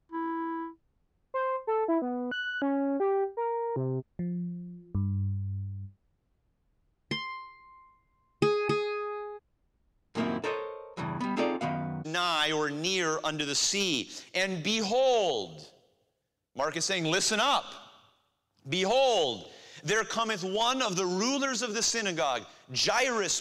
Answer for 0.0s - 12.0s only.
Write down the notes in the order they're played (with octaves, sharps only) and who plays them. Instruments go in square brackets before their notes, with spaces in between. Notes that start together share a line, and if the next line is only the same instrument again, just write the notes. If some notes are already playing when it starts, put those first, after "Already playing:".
[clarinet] E4
[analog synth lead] C5
A4
E4
B3
F#6
C#4
G4
A#4
C3
[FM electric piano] F3
G2
[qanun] C6
G#4
G#4
[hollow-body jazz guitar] F#2 A#2 D#3 A#3 C4 E4
A4 A#4 C5 C#5 D#5
E2 G2 C#3 E3
G3 B3
C4 D#4 F4 G#4 A4 D5
F#2 D#3 B3 F5